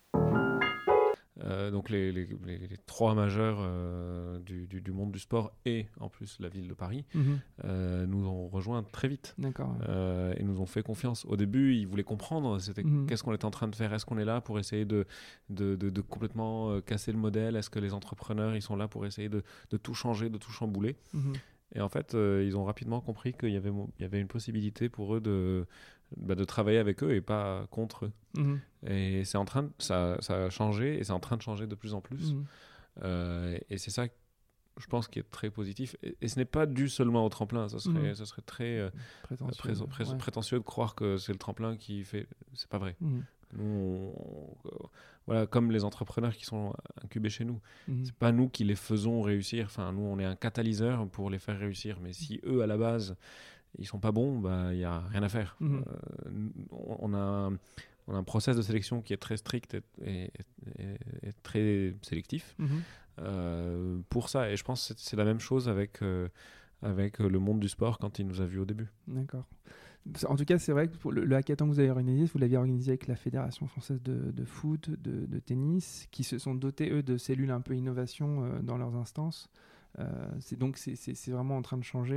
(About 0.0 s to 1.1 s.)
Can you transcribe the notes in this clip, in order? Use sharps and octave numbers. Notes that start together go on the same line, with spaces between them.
D#1
A1 C3 F6
D#6 G#6 C7 F7
F#4 G#4 A4 B4 C#5